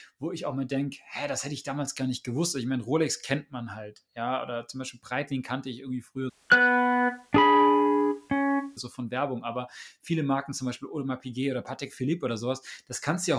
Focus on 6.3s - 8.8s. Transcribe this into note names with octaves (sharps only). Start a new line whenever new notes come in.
B3 B4 F#6
D4 G#4 B5
C#4